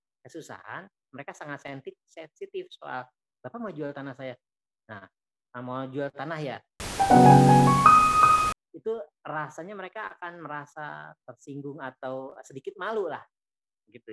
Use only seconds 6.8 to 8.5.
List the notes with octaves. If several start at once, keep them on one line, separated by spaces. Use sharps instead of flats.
G5
C#3 F#3 B3 D4 F#5
G#5
G5
G#5
C#6
D#6
D#6